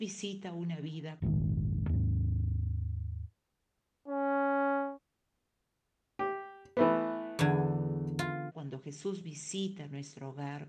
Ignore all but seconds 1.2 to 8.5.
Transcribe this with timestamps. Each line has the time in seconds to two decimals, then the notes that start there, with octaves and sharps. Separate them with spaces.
1.22 F1 A#1 G#2 D#3
1.89 D#2 G#2
4.08 C#4
6.19 G4
6.77 E3 A3 B3
7.39 E2 D3
8.19 F4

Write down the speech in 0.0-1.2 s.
visita una vida,